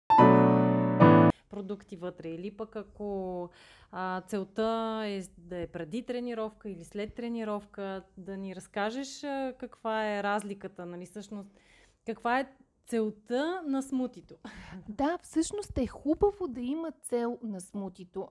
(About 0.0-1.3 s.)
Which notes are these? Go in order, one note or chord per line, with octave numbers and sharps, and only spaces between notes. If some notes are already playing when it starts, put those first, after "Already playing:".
A5
B2 F#3 A3 D4 B5
A2 E3 B3 D4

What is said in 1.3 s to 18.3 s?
продукти вътре. Или пък ако а, целта е да е преди тренировка или след тренировка, да ни разкажеш а, каква е разликата, нали, всъщност каква е целта на смутито. Да, всъщност е хубаво да има цел на смутито.